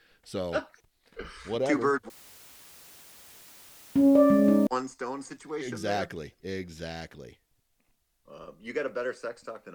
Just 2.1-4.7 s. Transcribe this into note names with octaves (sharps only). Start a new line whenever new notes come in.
C#4
D5
G#3
D#4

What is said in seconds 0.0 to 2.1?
So whatever. two birds,